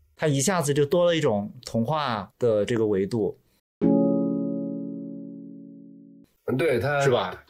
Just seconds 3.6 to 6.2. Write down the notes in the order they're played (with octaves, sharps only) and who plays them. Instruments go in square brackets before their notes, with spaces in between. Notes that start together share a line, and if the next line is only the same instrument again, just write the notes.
[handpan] F3 A3 C#4 E4 F4 G#4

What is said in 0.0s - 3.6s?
他一下子就多了一种童话的这个维度。